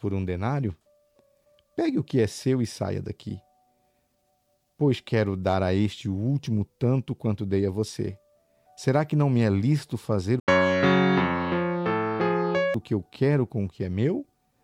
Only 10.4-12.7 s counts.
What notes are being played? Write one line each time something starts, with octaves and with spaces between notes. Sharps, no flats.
F#2 C#5
C#3 F#3
F2
F3
A2 A4
F3 G#4
C#5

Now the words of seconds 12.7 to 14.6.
o que eu quero com o que é meu?